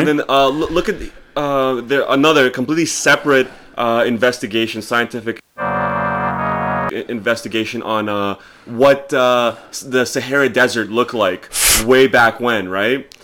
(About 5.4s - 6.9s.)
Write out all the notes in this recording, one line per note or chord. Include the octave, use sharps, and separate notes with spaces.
E2 C#3 F#3 A#3 C5 D5
C#5 D#5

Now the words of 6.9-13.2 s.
investigation on uh, what uh, the Sahara Desert looked like way back when, right?